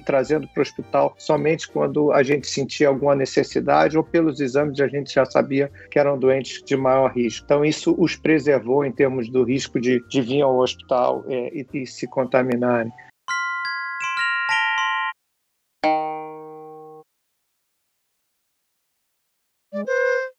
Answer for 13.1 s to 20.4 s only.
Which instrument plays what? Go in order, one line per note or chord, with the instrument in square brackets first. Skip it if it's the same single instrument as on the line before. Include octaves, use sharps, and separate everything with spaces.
[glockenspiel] C6 F6 B6
G#6
C6 D7 E7
F6 A#6 F7
A5 A#6 B6 D7 F7 G7
C6
[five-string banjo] D#3
[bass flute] G#3 [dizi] D5
[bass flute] B4 [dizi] C5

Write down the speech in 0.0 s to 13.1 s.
trazendo para o hospital somente quando a gente sentia alguma necessidade ou pelos exames a gente já sabia que eram doentes de maior risco. Então, isso os preservou em termos do risco de, de vir ao hospital é, e, e se contaminarem.